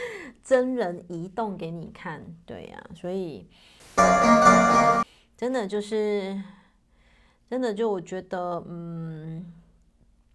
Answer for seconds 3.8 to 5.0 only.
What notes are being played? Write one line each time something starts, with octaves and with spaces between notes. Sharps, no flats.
F#2 D5 F5
D#3 A#3
F#5
F#2 D5 F5
D#3 A#3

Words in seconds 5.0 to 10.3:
真的就是。真的，就我觉得，嗯，